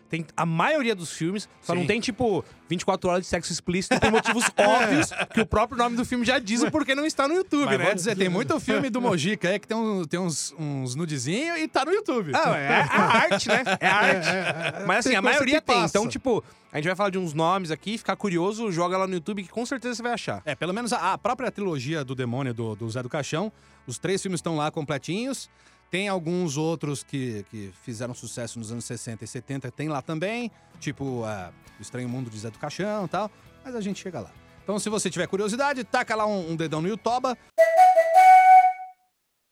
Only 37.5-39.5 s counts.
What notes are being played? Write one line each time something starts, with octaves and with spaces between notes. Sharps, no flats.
E5
F#5
E5
F#5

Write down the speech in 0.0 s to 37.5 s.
Tem a maioria dos filmes, só Sim. não tem, tipo, 24 horas de sexo explícito por motivos óbvios, que o próprio nome do filme já diz o porquê não está no YouTube, Mas né? vou dizer, tem muito filme do Mojica aí que tem, um- tem uns, uns nudezinhos e tá no YouTube. Ah, é a arte, né? É a arte. Mas assim, a maioria tem. Então, tipo, a gente vai falar de uns nomes aqui, ficar curioso, joga lá no YouTube que com certeza você vai achar. É, pelo menos a, a própria trilogia do Demônio do, do Zé do Caixão, os três filmes estão lá completinhos. Tem alguns outros que, que fizeram sucesso nos anos 60 e 70, tem lá também, tipo ah, O Estranho Mundo de Zé do Caixão e tal, mas a gente chega lá. Então, se você tiver curiosidade, taca lá um, um dedão no YouTube